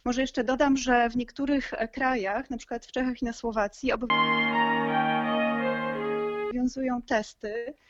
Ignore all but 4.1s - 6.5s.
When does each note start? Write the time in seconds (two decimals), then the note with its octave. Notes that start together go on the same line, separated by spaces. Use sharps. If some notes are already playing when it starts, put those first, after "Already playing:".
Already playing: D#3 A#3 C#4 C6
4.53 A#5
4.89 G5
5.25 D#5
5.61 C5
5.97 G#4